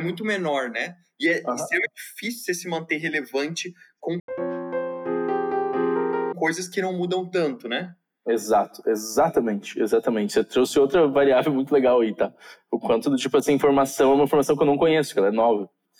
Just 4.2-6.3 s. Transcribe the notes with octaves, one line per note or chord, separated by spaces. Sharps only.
C5
F3 C4 C#5
C5
F3 C4 G#4
G4
G4
F3 C4 G#4
A#4
A#4